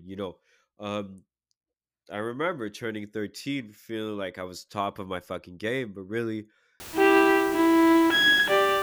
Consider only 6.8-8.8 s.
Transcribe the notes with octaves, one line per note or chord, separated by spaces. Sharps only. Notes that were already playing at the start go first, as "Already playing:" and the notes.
E4 G4
E4
G#6
G4 D5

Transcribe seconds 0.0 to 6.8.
You know, um, I remember turning thirteen, feeling like I was top of my fucking game, but really,